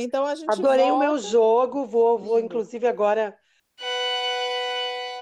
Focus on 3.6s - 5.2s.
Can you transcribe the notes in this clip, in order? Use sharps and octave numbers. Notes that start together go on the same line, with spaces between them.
B4 F#5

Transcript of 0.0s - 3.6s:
Então a gente Adorei volta... o meu jogo. Vou, vou inclusive agora